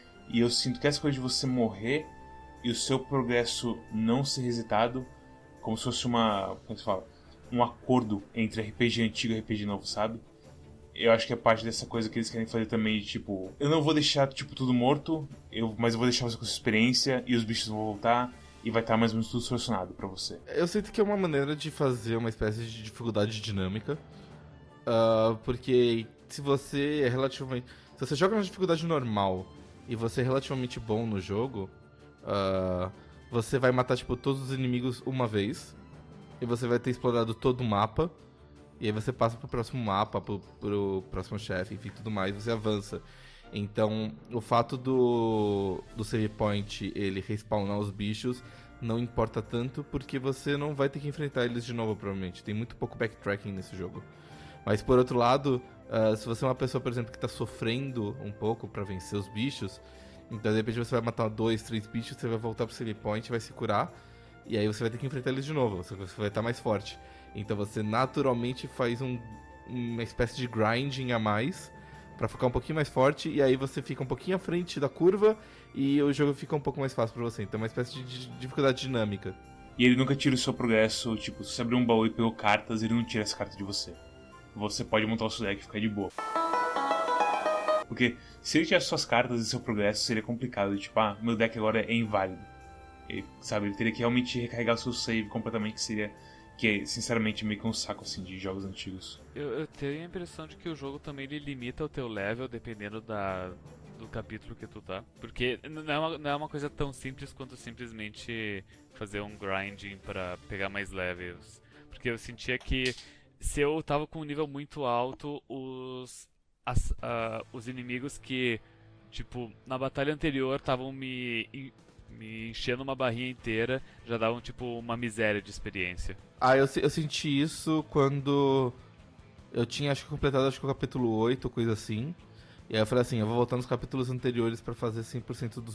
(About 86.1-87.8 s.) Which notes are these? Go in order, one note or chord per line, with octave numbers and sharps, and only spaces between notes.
A4
E4
B4
C#4
E5
B4
G#5
G5
D#5
D#5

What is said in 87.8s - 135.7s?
Porque se ele tivesse suas cartas e seu progresso, seria complicado. Tipo, ah, meu deck agora é inválido. Sabe, ele teria que realmente recarregar o seu save completamente, que seria que sinceramente, meio que um saco assim de jogos antigos. Eu, eu, tenho a impressão de que o jogo também ele limita o teu level dependendo da, do capítulo que tu tá. Porque não é, uma, não é uma coisa tão simples quanto simplesmente fazer um grinding para pegar mais levels. Porque eu sentia que se eu tava com um nível muito alto, os, as, uh, os inimigos que, tipo, na batalha anterior estavam me me enchendo uma barrinha inteira, já dava tipo uma miséria de experiência. Ah, eu, eu senti isso quando eu tinha acho que completado acho que o capítulo 8, coisa assim. E aí eu falei assim, eu vou voltar nos capítulos anteriores para fazer 100% dos